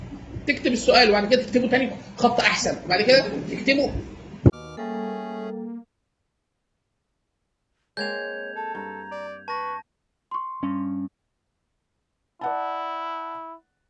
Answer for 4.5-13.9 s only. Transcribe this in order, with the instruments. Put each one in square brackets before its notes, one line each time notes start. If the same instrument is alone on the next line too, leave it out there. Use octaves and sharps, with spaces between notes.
[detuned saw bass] D#2 [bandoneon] B2 D6 F6
[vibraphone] G3 A4 [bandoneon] A3 C#4 G#4 [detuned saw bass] A#3
[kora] G#3 A#3 C4 [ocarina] C#5 [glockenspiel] G6 G#6 F7
[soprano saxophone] A4 [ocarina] A5
[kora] G2 [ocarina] A#5
[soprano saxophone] D5
[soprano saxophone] B4 [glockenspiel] A5 A#6 [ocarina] C#6
[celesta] C6 C#6
[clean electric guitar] G2 [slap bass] C#4
[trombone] E4 [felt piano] D5 F#5 A5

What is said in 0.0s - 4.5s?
فتكتب السؤال وبعد كده تكتبه تاني خط أحسن. وبعد كده تكتبه.